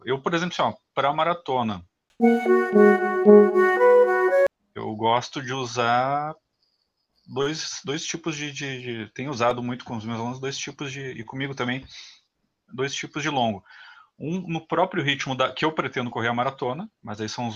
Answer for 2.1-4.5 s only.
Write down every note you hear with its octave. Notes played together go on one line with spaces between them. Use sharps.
A#3 F#5
F#4
G#3 F#4
F#4
G#3 F#4
F#4
B4
F#4
C#5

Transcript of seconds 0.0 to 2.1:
Eu, por exemplo, para maratona,